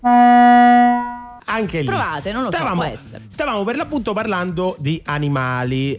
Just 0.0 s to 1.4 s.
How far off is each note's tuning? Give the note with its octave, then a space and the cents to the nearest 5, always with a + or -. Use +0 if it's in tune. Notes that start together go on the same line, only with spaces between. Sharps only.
B3 -30